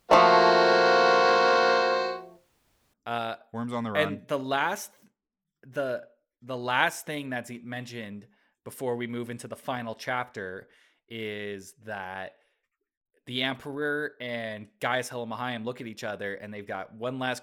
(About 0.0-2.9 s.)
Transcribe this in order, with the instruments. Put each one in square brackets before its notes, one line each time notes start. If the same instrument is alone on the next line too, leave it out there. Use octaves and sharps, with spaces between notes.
[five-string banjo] F3 A3 [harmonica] A#3 F#4 C5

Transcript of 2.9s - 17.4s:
Uh, Worms on the run. And the last the the last thing that's mentioned before we move into the final chapter is that the Emperor and Gaius Helen Mohiam look at each other and they've got one last